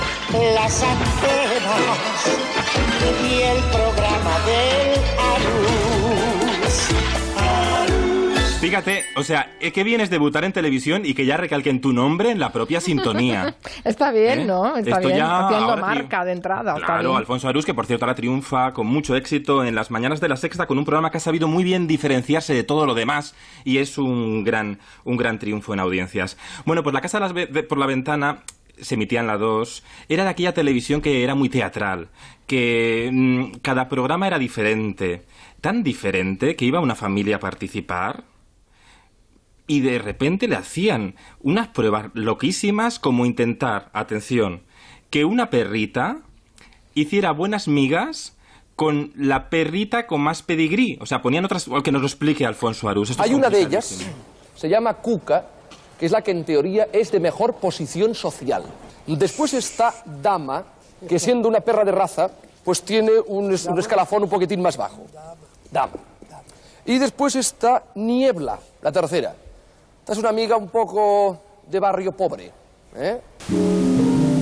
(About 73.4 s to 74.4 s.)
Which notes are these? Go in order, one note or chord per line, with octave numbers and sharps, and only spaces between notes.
F#3 G#3 D4 E4 G#4
C4
C#3 D4 E4 A#4
D#3 E3 D4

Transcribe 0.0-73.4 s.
las antenas y el programa del Fíjate, o sea, qué bien es debutar en televisión y que ya recalquen tu nombre en la propia sintonía. Está bien, ¿Eh? ¿no? Está Esto bien. ya Haciendo ahora marca de entrada. está Claro, bien. Alfonso Arús, que por cierto ahora triunfa con mucho éxito en las mañanas de la sexta con un programa que ha sabido muy bien diferenciarse de todo lo demás y es un gran, un gran triunfo en audiencias. Bueno, pues la casa de las de- por la ventana se emitía en la 2, era de aquella televisión que era muy teatral, que mm, cada programa era diferente, tan diferente que iba una familia a participar y de repente le hacían unas pruebas loquísimas como intentar, atención, que una perrita hiciera buenas migas con la perrita con más pedigrí. O sea, ponían otras... Que nos lo explique Alfonso Arús. Esto Hay una de ellas, se llama Cuca, que es la que en teoría es de mejor posición social. Después está Dama, que siendo una perra de raza, pues tiene un, es- un escalafón un poquitín más bajo. Dama. Y después está Niebla, la tercera. Esta es una amiga un poco de barrio pobre, ¿eh?